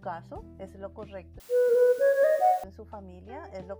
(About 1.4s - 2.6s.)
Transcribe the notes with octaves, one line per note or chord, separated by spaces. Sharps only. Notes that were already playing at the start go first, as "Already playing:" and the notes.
B4
A#4
B4
C#5
C#5
D#5
F#5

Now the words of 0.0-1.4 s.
caso? ¿Es lo correcto